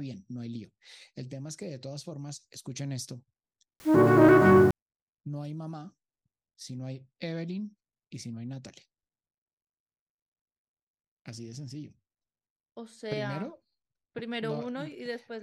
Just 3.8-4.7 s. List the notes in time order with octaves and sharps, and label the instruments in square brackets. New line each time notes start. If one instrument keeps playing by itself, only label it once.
[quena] D#4
[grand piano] A#2 D3 [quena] F#4
[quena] F#4
D#4
F#4
[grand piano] G2 A#2 [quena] F#4